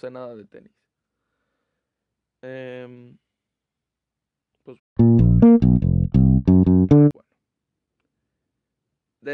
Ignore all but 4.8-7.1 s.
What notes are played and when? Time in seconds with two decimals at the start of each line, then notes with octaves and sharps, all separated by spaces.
4.99 A#2
5.19 A#1
5.42 A#3
5.62 B1
5.82 F1
6.14 C2
6.48 F#2
6.66 F#2
6.91 D3